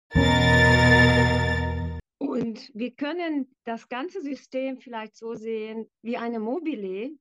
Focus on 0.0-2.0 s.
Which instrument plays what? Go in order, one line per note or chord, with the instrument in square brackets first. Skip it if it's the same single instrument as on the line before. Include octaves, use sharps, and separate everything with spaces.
[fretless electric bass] E2 C#4 [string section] B2 A#4 A6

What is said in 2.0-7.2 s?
Und wir können das ganze System vielleicht so sehen wie eine Mobile.